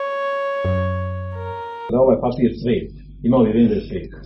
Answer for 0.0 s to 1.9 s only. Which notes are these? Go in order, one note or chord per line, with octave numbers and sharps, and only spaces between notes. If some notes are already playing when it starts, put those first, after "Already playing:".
Already playing: C#5
F#2
A#4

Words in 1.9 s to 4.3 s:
da ovaj papir svet, ima li rinde svijet?